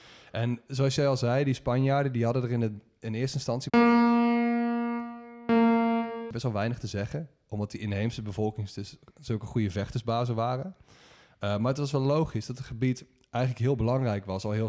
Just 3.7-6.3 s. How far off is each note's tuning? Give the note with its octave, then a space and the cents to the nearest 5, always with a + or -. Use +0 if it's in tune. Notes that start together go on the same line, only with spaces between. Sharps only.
A#3 +20
A#3 -25